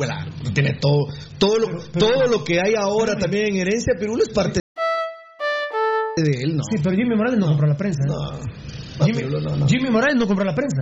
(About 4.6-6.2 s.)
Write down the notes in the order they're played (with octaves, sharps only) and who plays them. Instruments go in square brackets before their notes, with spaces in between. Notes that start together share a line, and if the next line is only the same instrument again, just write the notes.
[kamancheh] E5
D5
A4